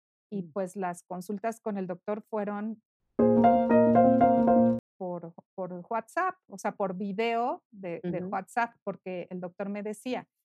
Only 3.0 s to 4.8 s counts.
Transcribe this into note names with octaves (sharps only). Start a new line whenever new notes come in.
A#2 G#4 C5
A#3
C5 F5
A#3
A#2 A#4 D#5
A#2
C5 F5
C4
A#3 C5 F5
A#3
C5 F5
A#2